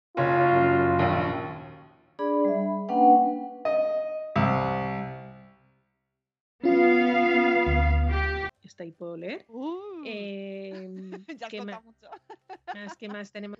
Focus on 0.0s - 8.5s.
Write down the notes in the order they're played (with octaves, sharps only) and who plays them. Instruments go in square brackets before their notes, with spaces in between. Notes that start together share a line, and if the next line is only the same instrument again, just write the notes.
[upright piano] F#1 C#5 [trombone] F4
[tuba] F#2
[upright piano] A#1 D#2
[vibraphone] D4 G#4 D5 B5
G3 E5
B5
A#3 C#4 D4 B4 F#5 G5
[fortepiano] D#5
C2
[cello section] B3 F5 [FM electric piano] C#4 F4
[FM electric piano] D2
[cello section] G4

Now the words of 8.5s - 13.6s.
Está ahí puedo leer. Uh, eh, ya has contado mucho. más, ¿Qué más tenemos?